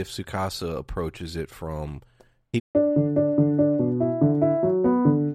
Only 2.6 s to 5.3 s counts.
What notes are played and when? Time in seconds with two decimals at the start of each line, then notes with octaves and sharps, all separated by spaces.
2.75 D4
2.96 D3
3.16 D4
3.38 D3
3.59 D4
3.79 B2
4.00 E4
4.21 D3
4.41 E4
4.63 F#3
4.84 B3
5.05 D3